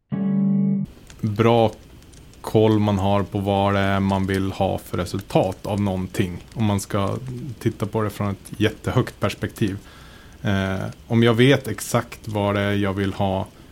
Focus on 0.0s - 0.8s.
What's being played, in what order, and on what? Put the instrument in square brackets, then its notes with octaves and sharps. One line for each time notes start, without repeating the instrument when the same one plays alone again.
[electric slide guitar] D3 G3 A3 C#4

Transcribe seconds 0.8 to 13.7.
bra koll man har på vad det är man vill ha för resultat av någonting. Om man ska titta på det från ett jättehögt perspektiv. Eh, om jag vet exakt vad det är jag vill ha